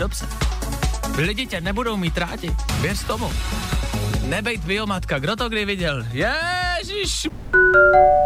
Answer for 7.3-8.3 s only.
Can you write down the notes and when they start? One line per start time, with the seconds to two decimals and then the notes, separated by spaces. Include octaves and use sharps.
7.53 F#4 F#6
7.74 D5 F6
7.93 D5 F#5